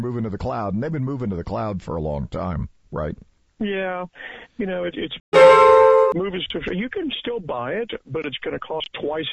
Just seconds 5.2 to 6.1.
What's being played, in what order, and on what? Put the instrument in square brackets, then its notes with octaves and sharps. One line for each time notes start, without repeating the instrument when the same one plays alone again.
[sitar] G#4 A4 C5